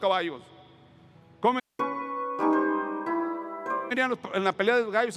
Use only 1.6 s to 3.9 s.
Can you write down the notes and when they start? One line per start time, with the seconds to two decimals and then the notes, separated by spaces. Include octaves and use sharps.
1.79 C#4 B4 C#6
2.39 G3 G#3 D#4 C#6
2.53 C5
3.06 E4 B5
3.66 C5 D5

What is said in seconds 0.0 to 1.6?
caballos. ¿Cómo